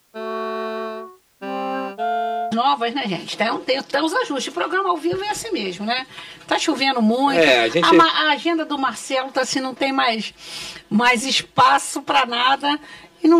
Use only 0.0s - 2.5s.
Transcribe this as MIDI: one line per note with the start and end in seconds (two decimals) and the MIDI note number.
0.15 1.02 57
0.15 1.10 66
1.42 1.91 55
1.42 1.88 60
1.98 2.48 57
1.98 2.47 77